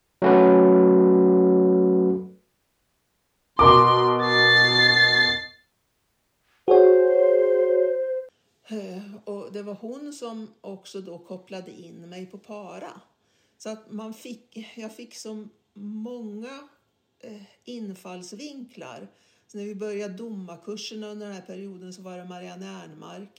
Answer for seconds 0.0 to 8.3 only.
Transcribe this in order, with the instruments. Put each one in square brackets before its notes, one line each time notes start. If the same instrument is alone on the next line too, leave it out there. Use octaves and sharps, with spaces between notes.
[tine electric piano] F#3 A3 C#4 F#4 A4 B4
[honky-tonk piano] B2 A#4 D6 [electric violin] C6
[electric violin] A6 C7
[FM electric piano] F#4 G#4 C#5 [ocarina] C5